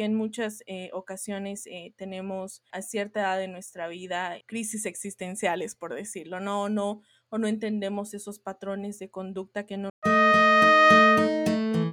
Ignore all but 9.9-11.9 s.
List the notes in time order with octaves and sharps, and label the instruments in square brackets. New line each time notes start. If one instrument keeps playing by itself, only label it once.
[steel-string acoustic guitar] A3 [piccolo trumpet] D#5
[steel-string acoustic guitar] A3
D#4
A3
D#4
A3
E3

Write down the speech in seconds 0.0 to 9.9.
en muchas eh, ocasiones eh, tenemos a cierta edad de nuestra vida crisis existenciales, por decirlo. No, no, o no entendemos esos patrones de conducta que no